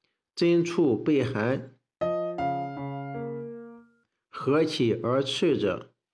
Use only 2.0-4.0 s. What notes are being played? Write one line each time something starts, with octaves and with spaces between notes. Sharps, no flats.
F3 D#5
C#3 F5
C#3
A#3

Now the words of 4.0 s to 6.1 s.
合起而赤者，